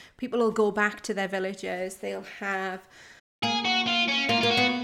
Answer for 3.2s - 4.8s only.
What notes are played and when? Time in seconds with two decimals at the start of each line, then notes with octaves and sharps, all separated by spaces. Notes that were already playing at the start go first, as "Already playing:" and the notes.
3.43 A#3 G#4
3.65 F#4
3.87 F4
4.08 C#4
4.29 A#3 F4
4.41 A#3 F4
4.51 F#4
4.57 B3